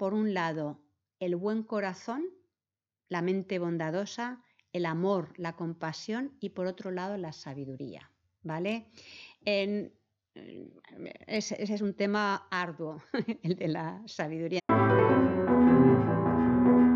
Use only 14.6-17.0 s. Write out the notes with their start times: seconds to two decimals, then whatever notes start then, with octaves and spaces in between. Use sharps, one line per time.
14.69 A2 E4
14.79 G4
14.90 F#3 B4
14.99 A4
15.09 F#2 C4
15.28 F#3
15.47 E2 B3
15.67 C3 E3 C4
15.87 A2
16.07 E3 G3
16.26 E2
16.46 B2 F#3
16.65 E2 B3